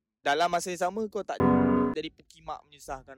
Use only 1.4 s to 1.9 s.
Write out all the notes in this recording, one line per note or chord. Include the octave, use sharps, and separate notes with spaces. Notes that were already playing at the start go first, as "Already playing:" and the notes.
Already playing: F#2 C#3 G3 B3